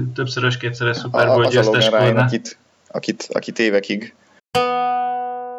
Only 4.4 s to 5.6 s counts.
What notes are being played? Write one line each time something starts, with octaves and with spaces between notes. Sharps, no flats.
B3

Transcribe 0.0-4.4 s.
többszörös, kétszeres Super Bowl győztes akit, akit, akit évekig